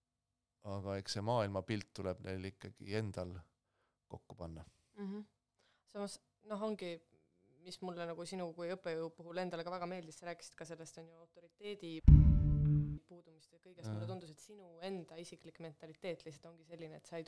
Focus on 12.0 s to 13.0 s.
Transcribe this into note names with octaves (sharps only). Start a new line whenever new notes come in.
D3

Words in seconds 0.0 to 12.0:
aga eks see maailmapilt tuleb neil ikkagi endal kokku panna mm. -hmm. samas noh, ongi mis mulle nagu sinu kui õppejõu puhul endale ka väga meeldis, sa rääkisid ka sellest, on ju, autoriteedi